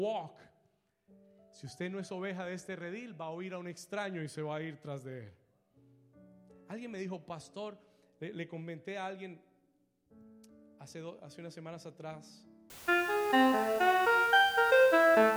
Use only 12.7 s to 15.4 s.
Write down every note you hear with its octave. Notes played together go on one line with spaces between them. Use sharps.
F4
G#4
C4
A3
F#4
A#4
G5
A#4
C5
E4
A3